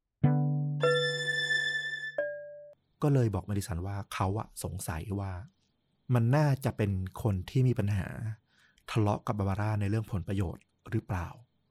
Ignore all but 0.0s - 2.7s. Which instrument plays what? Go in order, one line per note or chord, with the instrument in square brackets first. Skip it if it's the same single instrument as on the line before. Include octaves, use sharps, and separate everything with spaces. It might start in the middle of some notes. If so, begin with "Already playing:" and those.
[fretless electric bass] D3 B3
[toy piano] B4 [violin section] A6
[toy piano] D5